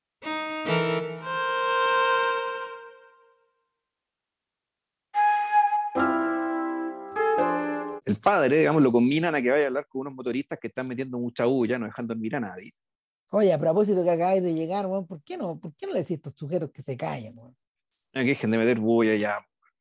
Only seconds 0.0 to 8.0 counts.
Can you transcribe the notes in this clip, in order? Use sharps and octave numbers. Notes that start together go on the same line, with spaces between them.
D#4
E3 A4 A#4
A#4 C5
G#5
G3 C4 E4 F4 E5 F6
G#4 A4
F3 D4 C5